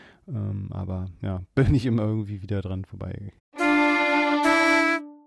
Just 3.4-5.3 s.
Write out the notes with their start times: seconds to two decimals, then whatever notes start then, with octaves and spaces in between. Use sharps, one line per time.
3.59 D4 F4
4.44 E4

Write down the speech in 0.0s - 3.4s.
Ähm, aber ja, bin ich immer irgendwie wieder dran vorbei.